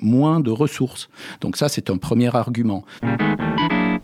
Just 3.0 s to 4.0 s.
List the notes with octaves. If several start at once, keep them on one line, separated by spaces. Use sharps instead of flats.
A#2 C#3 G3
D#3 G#3 A3 B3 D#4
D#2 D3 E3 G3 A3
E3 F3 D4 B5
F#3 A#3 D4 E4 G#4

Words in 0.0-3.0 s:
moins de ressources. Donc ça, c'est un premier argument.